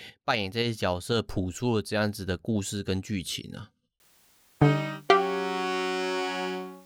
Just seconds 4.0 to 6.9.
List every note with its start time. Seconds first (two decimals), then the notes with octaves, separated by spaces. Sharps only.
4.62 D3 G3 D#4
5.10 F#3 C#4 G4 F5